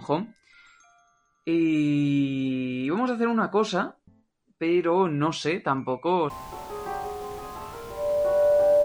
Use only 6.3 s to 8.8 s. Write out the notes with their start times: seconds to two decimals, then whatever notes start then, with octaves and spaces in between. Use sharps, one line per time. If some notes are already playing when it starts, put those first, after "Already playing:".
Already playing: A3 C4
6.52 F#3 A4
6.69 G#4
6.86 F#3 G4
7.03 G#4
7.21 C4
7.38 G#4
7.55 A3 A4
7.73 A#4
7.90 G3
8.24 G3 F#4
8.59 D4 G4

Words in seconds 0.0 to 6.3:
Home. Y vamos a hacer una cosa, pero no sé tampoco